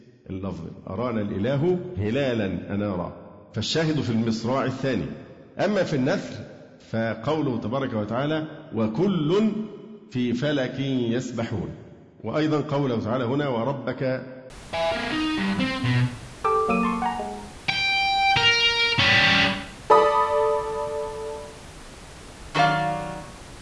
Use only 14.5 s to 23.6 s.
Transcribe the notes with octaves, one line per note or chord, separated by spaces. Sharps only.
E5 G#5
B3 A#4
D#4
G2
C4
B2
G4 A4 G5 D6 E6
F#3 A#3 D6 E6 D#7
A5 C6 C#6
F#5 G#5 A#5
G#3
G5
A#4
G3 C#4
A4 D5 B5 D#6
D#3 F#3 A4 D5 F5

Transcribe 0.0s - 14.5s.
اللفظ أرانا الإله هلالا أنارا. فالشاهد في المصراع الثاني أما في النثر فقوله تبارك وتعالى وكل في فلك يسبحون. وأيضا قوله تعالى هنا وربك